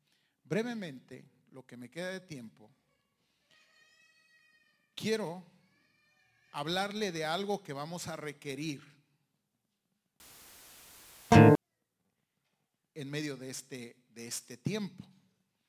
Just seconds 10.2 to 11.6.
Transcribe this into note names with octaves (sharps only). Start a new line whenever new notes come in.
A2 D3 D#3 A#3 C5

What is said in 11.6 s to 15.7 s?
en medio de este, de este tiempo.